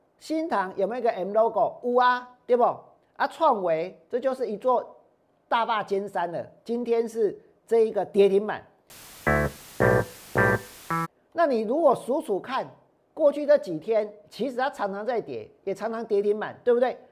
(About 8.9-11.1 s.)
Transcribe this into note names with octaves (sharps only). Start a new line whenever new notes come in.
D2 D3 A3 E4
B1 A2 G3
B1 A2 G3
E3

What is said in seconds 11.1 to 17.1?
那你如果数数看，过去这几天，其实它常常在跌，也常常跌停板，对不对？